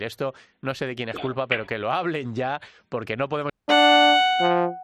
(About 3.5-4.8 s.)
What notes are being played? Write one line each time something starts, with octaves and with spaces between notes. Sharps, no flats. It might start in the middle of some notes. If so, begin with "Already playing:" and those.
D4 F#5
F3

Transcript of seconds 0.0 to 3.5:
Esto no sé de quién es culpa, pero que lo hablen ya, porque no podemos